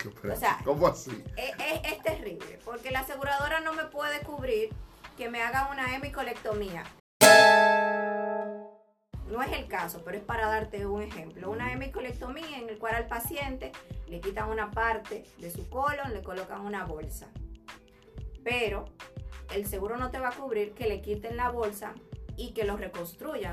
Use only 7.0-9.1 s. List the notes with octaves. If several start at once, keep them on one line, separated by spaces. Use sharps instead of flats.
G#3 A4 E5 G#5 A5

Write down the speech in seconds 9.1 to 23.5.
No es el caso, pero es para darte un ejemplo. Una hemicolectomía en el cual al paciente le quitan una parte de su colon, le colocan una bolsa. Pero el seguro no te va a cubrir que le quiten la bolsa y que lo reconstruyan.